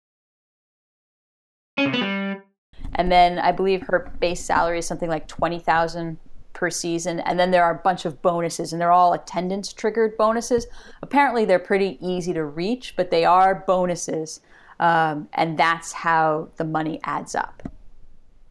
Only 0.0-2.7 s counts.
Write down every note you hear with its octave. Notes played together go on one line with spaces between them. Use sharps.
C#4
C3
B3
G3